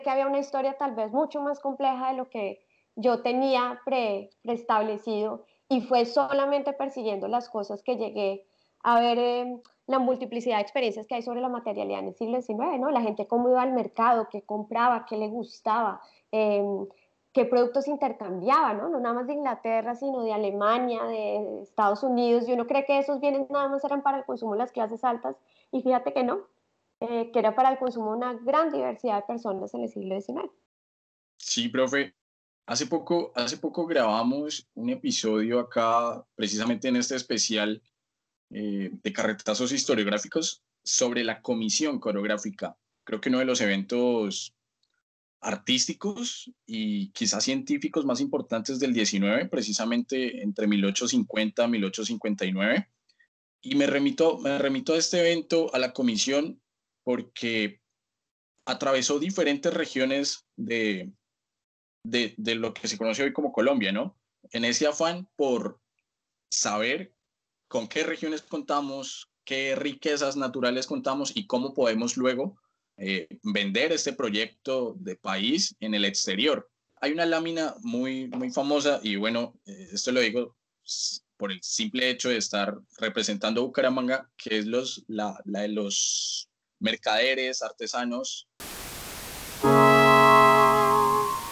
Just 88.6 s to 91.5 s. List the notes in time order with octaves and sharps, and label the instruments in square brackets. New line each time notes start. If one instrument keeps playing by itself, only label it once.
[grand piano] C#3 A#3 C#4 [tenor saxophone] G#4 [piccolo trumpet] E5 [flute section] A#5 C6 C#6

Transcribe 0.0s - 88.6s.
que había una historia tal vez mucho más compleja de lo que yo tenía pre, preestablecido y fue solamente persiguiendo las cosas que llegué a ver eh, la multiplicidad de experiencias que hay sobre la materialidad en el siglo XIX, ¿no? La gente cómo iba al mercado, qué compraba, qué le gustaba, em, qué productos intercambiaba, ¿no? No nada más de Inglaterra, sino de Alemania, de Estados Unidos, y uno cree que esos bienes nada más eran para el consumo de las clases altas, y fíjate que no, eh, que era para el consumo de una gran diversidad de personas en el siglo XIX. Sí, profe, Hace poco, hace poco grabamos un episodio acá, precisamente en este especial eh, de carretazos historiográficos, sobre la comisión coreográfica. Creo que uno de los eventos artísticos y quizás científicos más importantes del 19, precisamente entre 1850 y 1859. Y me remito, me remito a este evento, a la comisión, porque atravesó diferentes regiones de, de, lo que se conoce hoy como Colombia, ¿no? En ese afán por saber con qué regiones contamos, qué riquezas naturales contamos y cómo podemos luego eh, vender este proyecto de país en el exterior. Hay una lámina muy, muy famosa y bueno, eh, esto lo digo por el simple hecho de estar representando Bucaramanga, que es los, la, la de los mercaderes, artesanos